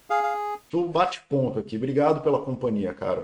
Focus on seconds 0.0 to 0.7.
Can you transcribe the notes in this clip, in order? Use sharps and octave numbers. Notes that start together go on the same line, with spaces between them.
G#4 F5
F5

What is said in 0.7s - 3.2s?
Tu bate ponto aqui. Obrigado pela companhia, cara.